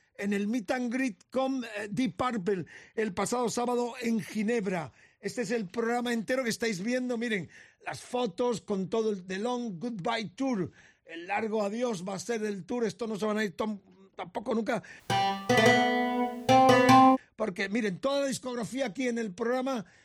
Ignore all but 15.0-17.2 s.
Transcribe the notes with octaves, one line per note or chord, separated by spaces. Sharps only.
G3
B3
A3
B3
C4
B3
C4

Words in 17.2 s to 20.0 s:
Porque miren, toda la discografía aquí en el programa